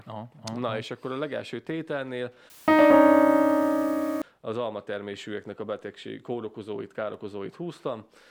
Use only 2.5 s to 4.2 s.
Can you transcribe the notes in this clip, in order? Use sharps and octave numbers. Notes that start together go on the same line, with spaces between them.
D#4
D4
C#4 D#4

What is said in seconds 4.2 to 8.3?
az almatermésűeknek a betegség kórokozóit, károkozóit húztam,